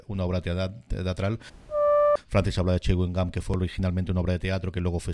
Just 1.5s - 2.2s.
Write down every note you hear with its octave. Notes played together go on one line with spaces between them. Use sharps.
D5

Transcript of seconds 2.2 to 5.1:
Francis habla de Chewing Gum, que fue originalmente una obra de teatro, que luego fue